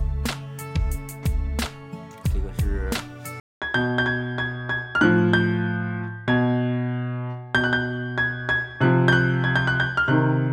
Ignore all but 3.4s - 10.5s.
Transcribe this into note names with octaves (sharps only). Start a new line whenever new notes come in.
G#6
B2 G6
G6
G#6
G#6
G#6
F6
A2 F3 F#6
G6
B2 G#6
B2 G6
F#6
G6
G#6
G#6
C3 F3 F#6
G6
F#6
G#6
G6
F#6
G6
F6
C3 D#3 F#6